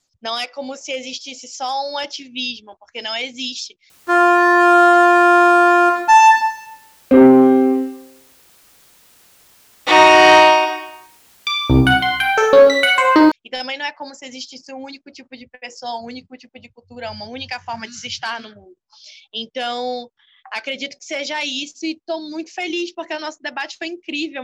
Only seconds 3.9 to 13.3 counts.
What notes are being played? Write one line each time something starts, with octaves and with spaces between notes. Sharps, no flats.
F4
A5
C4 G4
D#4 F#4
D6
C2
F#5
C6
G5
A4
C#4
B6
F#5
C5
D#4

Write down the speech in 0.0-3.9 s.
Não é como se existisse só um ativismo, porque não existe.